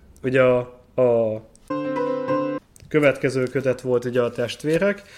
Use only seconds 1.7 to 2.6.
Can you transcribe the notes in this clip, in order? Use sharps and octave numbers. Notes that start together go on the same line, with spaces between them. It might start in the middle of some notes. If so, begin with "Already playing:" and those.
Already playing: D3 C5
C4
B4
C4
D3 C5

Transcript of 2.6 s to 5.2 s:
következő kötet volt ugye a testvérek,